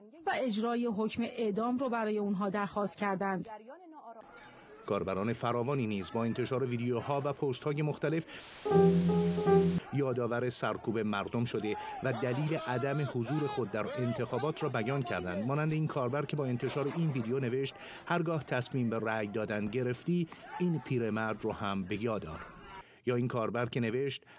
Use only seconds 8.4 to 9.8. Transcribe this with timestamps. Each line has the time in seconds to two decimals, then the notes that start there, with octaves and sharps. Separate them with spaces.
8.65 G#4
8.71 F2 E3 G4
9.09 G#4
9.37 G#4
9.46 F2 E3 G4